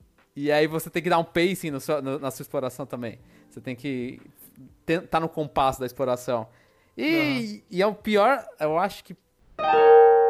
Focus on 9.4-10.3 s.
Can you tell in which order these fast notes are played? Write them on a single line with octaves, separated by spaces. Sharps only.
D#5 G5 A5 A#4 C#5